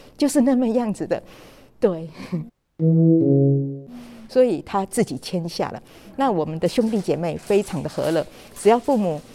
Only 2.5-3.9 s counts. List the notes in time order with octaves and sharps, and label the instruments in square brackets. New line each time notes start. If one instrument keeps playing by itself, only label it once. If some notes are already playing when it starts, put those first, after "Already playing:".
[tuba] E3
C#3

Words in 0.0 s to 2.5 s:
就是那么样子的，对，